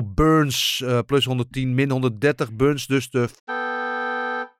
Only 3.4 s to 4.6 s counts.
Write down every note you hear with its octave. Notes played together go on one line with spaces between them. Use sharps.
B3 A4 G5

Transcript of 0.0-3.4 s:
Burns, eh, plus 110, min 130, Burns dus de